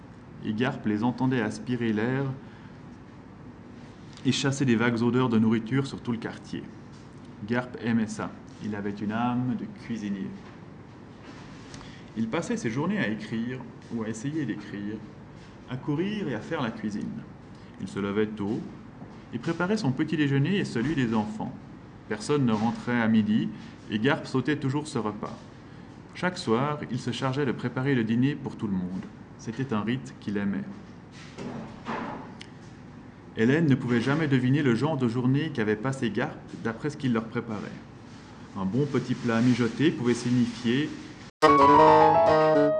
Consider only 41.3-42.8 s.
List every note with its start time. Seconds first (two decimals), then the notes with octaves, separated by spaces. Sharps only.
41.43 D#3
41.47 D3 C#6
41.58 C#3
41.61 B5
41.67 D3
41.74 D#3 A#5
41.87 A5
42.01 G#5
42.14 E5
42.27 D#3 D#5
42.55 D3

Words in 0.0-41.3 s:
et Garp les entendait aspirer l'air et chasser des vagues odeurs de nourriture sur tout le quartier. Garp aimait ça. Il avait une âme de cuisinier. Il passait ses journées à écrire ou à essayer d'écrire, à courir et à faire la cuisine. Il se levait tôt et préparait son petit déjeuner et celui des enfants. Personne ne rentrait à midi et Garp sautait toujours ce repas. Chaque soir, il se chargeait de préparer le dîner pour tout le monde. C'était un rite qu'il aimait. Hélène ne pouvait jamais deviner le genre de journée qu'avait passé Garp d'après ce qu'il leur préparait. Un bon petit plat mijoté pouvait signifier